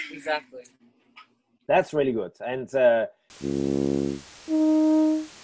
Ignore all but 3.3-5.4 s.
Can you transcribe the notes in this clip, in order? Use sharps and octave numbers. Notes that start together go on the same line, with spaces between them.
C#2
D#4